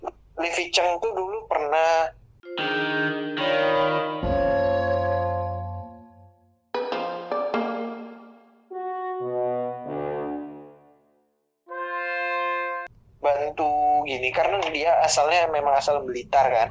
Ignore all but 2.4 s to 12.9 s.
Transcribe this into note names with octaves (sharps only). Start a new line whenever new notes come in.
F4 C5
D#3 D4 G#4
D#3 F4 C#5 D5 F5 G5 B5
F#2 F3 A#3 C#5
B4
F3
D5
A#3
F#4
B2
D2
F4 C5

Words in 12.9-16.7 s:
bantu gini karena dia asalnya memang asal Blitar kan.